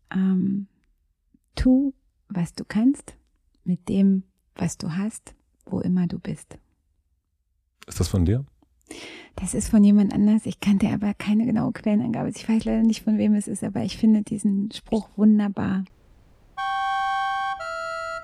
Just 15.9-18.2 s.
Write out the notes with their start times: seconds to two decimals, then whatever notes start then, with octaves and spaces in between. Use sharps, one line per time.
16.58 G5 C#6
17.60 E5 F6